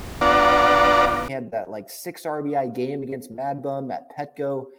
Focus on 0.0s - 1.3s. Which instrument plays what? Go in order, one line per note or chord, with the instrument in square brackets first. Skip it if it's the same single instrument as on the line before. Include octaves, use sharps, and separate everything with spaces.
[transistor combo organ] B3 D4 F4 D5 F#5 A#5